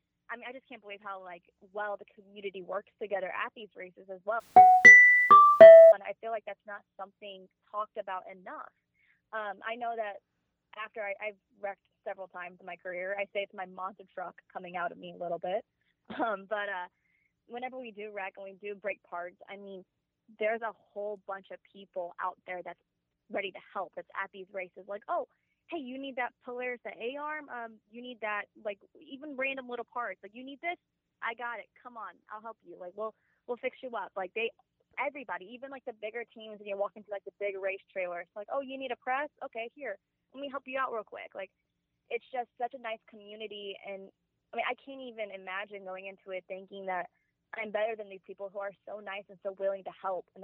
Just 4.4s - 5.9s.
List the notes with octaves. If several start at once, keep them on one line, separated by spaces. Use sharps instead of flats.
F#5
B6
D6
E5